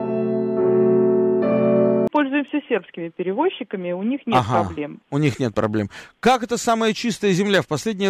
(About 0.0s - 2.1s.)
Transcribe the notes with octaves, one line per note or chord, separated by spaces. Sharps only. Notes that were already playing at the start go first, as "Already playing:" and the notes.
Already playing: C3 F#3 A3 E5
C3 F#3 A3
C3 F#3 A3 D5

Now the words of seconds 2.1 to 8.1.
пользуемся сербскими перевозчиками, у них нет ага, проблем. У них нет проблем. Как это самая чистая земля? В последнее